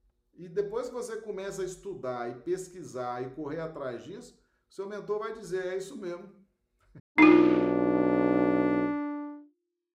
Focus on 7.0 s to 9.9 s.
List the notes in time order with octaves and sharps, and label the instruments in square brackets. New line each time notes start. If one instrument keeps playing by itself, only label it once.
[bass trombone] B1 [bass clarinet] D4 [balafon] D#4 F4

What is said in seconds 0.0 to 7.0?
E depois que você começa a estudar e pesquisar e correr atrás disso, seu mentor vai dizer: é isso mesmo.